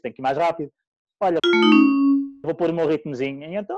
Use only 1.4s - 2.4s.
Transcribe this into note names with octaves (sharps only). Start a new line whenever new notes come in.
F4
A3
D#4
C#4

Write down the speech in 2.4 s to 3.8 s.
vou pôr o meu ritmozinho. E então,